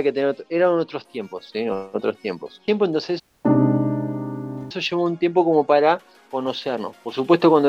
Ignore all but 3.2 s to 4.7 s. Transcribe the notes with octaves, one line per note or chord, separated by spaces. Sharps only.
C3 G#3 D4 D#4